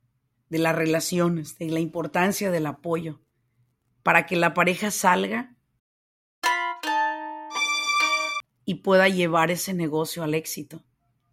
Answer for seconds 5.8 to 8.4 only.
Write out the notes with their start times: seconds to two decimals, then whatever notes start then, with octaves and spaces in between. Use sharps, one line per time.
6.44 F4 B5
6.83 D#4 A5
7.57 D6
8.00 D#4